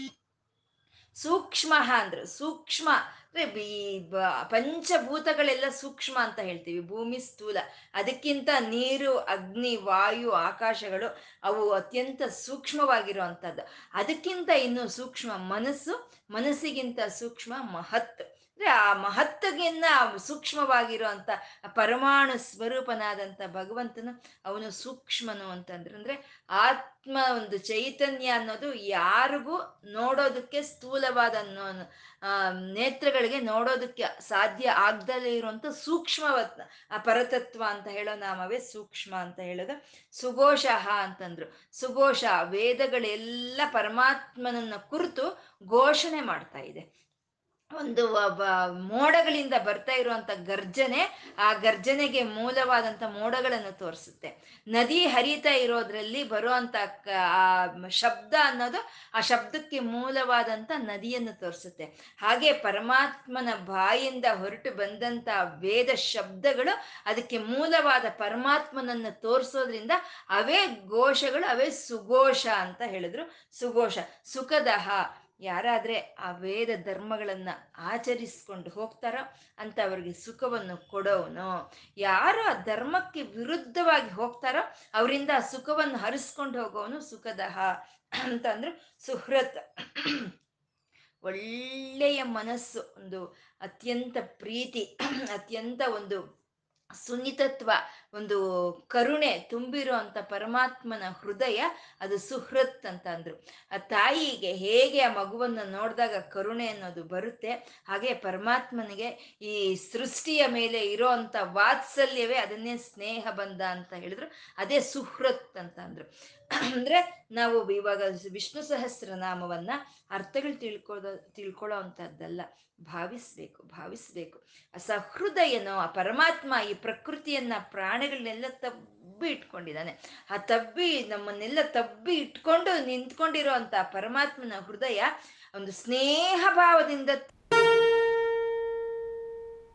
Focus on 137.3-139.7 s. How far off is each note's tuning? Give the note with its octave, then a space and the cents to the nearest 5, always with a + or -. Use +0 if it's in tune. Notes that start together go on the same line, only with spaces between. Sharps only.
A#4 -25